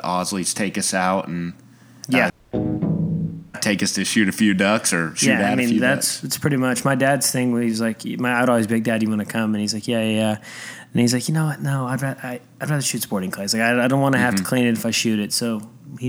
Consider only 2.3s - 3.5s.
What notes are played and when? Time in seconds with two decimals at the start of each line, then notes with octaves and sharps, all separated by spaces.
2.54 D#2 G#2 B2
2.82 A1 F#2 D#3 E3 G3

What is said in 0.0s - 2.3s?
Owsleys take us out and uh, Yeah.